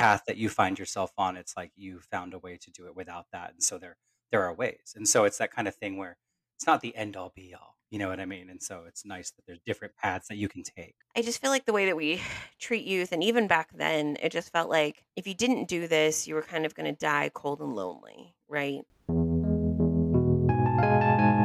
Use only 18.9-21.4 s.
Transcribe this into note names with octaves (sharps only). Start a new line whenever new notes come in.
E2
G#3
E2
B2
G#2 G#5
A5
F5
G#3 G#5
A5
G#2 G#5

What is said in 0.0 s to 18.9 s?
path that you find yourself on, it's like you found a way to do it without that. And so there there are ways. And so it's that kind of thing where it's not the end all be all. You know what I mean? And so it's nice that there's different paths that you can take. I just feel like the way that we treat youth, and even back then, it just felt like if you didn't do this, you were kind of going to die cold and lonely, right?